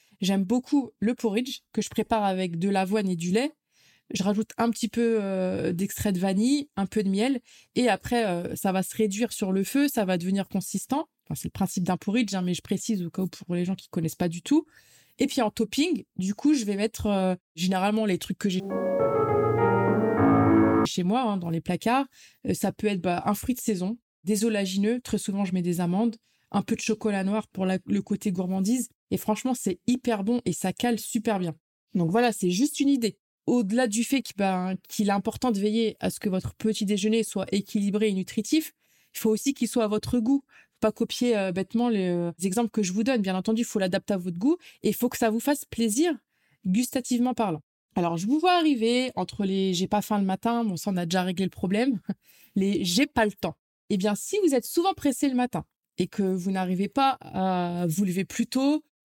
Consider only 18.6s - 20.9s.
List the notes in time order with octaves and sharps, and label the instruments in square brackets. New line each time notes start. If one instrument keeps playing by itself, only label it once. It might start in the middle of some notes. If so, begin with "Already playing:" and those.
Already playing: [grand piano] G3
A#3 C#5
C#5
A#1 A4
G#4
A#2 G#4
G3 A#4
A3
A1
A2